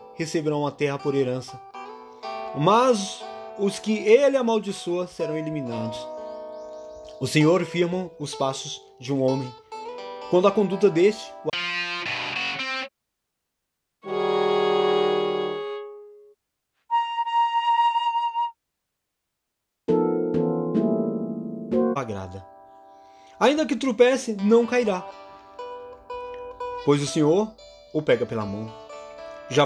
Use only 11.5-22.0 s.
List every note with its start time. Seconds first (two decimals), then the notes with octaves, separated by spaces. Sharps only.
11.53 F3
12.06 G2 B2
12.36 C#3 F#4
12.59 C4
14.06 D#3 G3 F#4 G#4 C#5
16.91 A#5
17.25 A#5
19.88 F3 B3 D#4 A4 A#4
20.34 E3 B3 C#4 F4 A4
20.75 G3 A3 A#3 C#4 E4 G#4
21.72 A#3 F#4 C5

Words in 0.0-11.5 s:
receberão a terra por herança. Mas os que ele amaldiçoa serão eliminados. O Senhor firma os passos de um homem, quando a conduta deste o